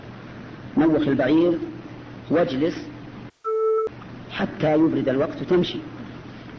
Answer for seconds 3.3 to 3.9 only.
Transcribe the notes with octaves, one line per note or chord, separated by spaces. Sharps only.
A4